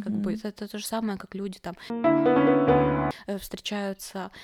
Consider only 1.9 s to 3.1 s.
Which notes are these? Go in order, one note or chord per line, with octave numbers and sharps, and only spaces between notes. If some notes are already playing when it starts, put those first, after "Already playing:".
Already playing: A#3
D3 E4
B3
D3 C#4
B3
D2 B3